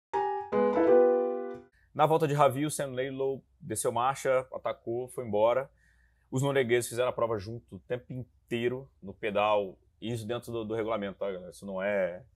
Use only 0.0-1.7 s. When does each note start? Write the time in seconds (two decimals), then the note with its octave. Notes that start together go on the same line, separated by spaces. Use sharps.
0.13 G4 G#5 A#5
0.52 G#3 B3
0.73 E4 A4 B4 B5
0.87 B3 F4 G4 B4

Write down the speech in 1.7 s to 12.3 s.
Na volta de Ravi, o Sam Laylow desceu marcha, atacou, foi embora. Os noruegueses fizeram a prova junto o tempo inteiro no pedal, isso dentro do, do regulamento, tá, galera? Isso não é.